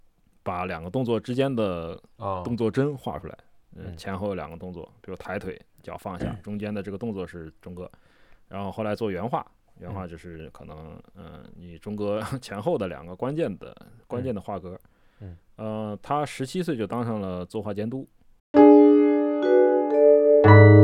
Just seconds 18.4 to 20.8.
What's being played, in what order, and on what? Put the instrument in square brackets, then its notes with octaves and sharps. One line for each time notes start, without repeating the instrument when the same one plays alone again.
[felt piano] D4 G#4
[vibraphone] F#4 B4
A4 D5
[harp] G#2 B5